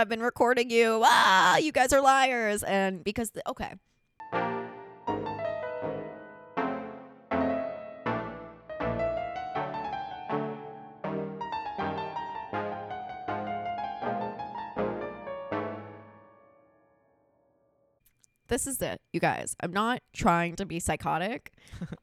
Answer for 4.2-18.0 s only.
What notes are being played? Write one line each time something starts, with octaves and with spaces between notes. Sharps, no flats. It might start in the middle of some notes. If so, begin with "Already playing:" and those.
Already playing: A5
A#2 F3 A#3 D4 G4 A5
A#5
A5
A1 G#2 D#3 A#5
A5
E5
D#5
B4
A1 G#2 D#3
F2 C#3 F#3 A3 C4
F2 C#3 F#3 A3 C4 E5
D#5
E5
A#1 A2 E3 A3 D4
D#5
A#1 A2 E3 A3 D4 E5
E5
F5
F#5
D3 F#3 A3 G5
A5
G#5
G5
F#5
D3 F#3 A3 G#5
F#2 D#3 G3
A#5
A5
G#5
F#2 D#3 G3 G5
A5
A#5
A#5
A5
G#2 F3 G#3 G#5
G5
F#5
F#5
G#2 F3 G#3 F#5
F5
F5
G#5
G5
B1 A#2 F3 G#3 G5
A5
G#5
A#5
A5
B1 A#2 F3 G#3 G#5
D5
C#5
G#2 E3 A3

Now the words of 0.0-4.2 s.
I've been recording you. Ah, you guys are liars. And because the, okay,